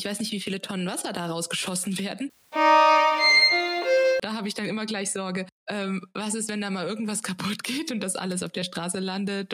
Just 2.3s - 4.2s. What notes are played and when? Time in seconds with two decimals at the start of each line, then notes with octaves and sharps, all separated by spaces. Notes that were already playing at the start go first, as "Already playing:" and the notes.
2.55 D#4 D5
3.20 C7
3.51 F4
3.84 C5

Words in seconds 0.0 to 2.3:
Ich weiß nicht, wie viele Tonnen Wasser da rausgeschossen werden.